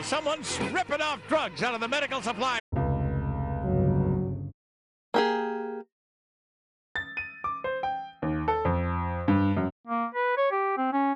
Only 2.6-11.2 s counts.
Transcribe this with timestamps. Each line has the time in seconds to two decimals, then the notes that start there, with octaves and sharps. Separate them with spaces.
2.72 F1 C#2
3.64 G1 C#3 F#3
5.14 A#3 G4 G#4
6.96 A6
7.17 D#7
7.44 D6
7.64 C5
7.83 G5
8.22 D#2
8.48 A4
8.65 F2
9.28 G2
9.57 F#2
9.87 A#3
10.15 B4
10.37 C#5
10.52 G4
10.77 C4
10.93 C#4